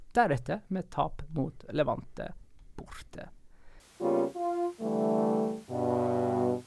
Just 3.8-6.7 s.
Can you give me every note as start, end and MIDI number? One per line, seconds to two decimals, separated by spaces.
4.00 4.23 49
4.00 4.23 55
4.00 4.23 58
4.00 4.23 59
4.00 4.23 61
4.00 4.23 65
4.36 4.66 65
4.80 5.57 50
4.80 5.57 52
4.80 5.57 55
4.80 5.57 57
5.69 6.53 43
5.69 6.53 47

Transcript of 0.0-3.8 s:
deretter med tap mot Levante borte.